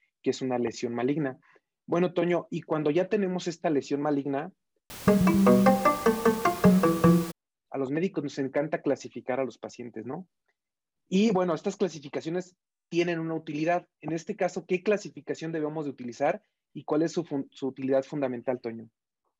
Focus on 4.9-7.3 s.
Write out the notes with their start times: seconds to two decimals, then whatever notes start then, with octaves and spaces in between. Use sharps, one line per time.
5.07 G3 G#3
5.21 F#3
5.27 E4
5.34 G3
5.47 B2
5.66 C4
5.85 D4
6.06 A3
6.26 A3
6.45 F4
6.64 F#3 G#3
6.83 E3
7.04 E3 F3